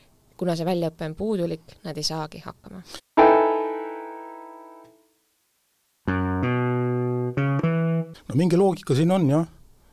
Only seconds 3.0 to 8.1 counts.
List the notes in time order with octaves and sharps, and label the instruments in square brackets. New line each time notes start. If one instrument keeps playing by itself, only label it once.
[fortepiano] D#4 E4 A4 B4 G5 G#5
[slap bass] F#2
B2
C#3
E3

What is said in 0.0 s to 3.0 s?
kuna see väljaõpe on puudulik, nad ei saagi hakkama.